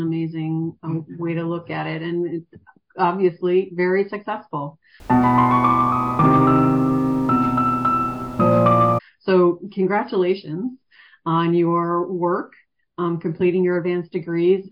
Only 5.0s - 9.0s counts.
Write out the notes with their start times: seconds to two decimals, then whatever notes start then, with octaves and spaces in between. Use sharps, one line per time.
5.10 B2 A5
5.23 B5
5.38 C6
5.51 C#6
5.64 D6
5.92 D#6
6.19 D#3 D6
6.23 C3
6.47 E6
7.29 B2 E6
7.57 E6
7.85 E6
8.39 A#2 F3 D#6
8.66 D6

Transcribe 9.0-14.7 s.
So congratulations on your work, um, completing your advanced degrees